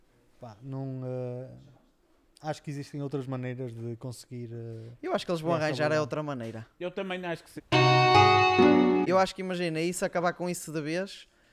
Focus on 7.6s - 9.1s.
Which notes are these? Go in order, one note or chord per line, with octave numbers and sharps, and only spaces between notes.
C3 D#4 F#4
G#2 G#4
F#3 B3 D4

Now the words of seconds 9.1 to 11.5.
Eu acho que imagina, isso acabar com isso de vez,